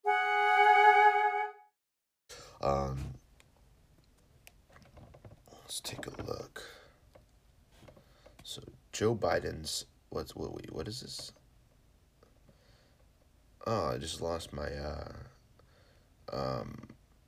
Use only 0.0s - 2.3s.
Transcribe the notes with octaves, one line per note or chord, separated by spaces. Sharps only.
G#4 F#5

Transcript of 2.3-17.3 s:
um Let's take a look. So Joe Biden's what's what what is this? Oh, I just lost my uh um